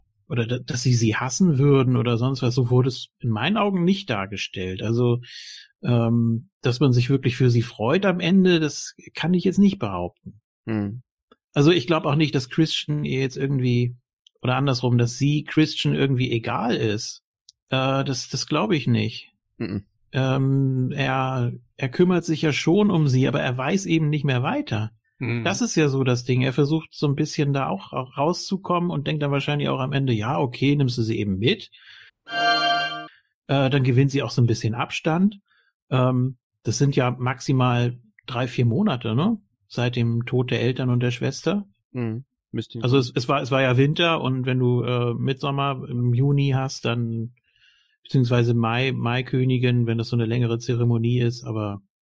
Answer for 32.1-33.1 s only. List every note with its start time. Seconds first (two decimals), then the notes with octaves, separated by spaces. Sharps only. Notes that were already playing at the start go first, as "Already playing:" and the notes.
32.31 D#3 F5 D6 F6 G6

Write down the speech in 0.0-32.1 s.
oder da- dass sie sie hassen würden oder sonst was, so wurde es in meinen Augen nicht dargestellt. Also, ähm, dass man sich wirklich für sie freut am Ende, das kann ich jetzt nicht behaupten. Hm. Also ich glaube auch nicht, dass Christian ihr jetzt irgendwie, oder andersrum, dass sie Christian irgendwie egal ist. Äh, das das glaube ich nicht. Mhm. Ähm, er, er kümmert sich ja schon um sie, aber er weiß eben nicht mehr weiter. Hm. Das ist ja so das Ding. Er versucht so ein bisschen da auch rauszukommen und denkt dann wahrscheinlich auch am Ende, ja, okay, nimmst du sie eben mit.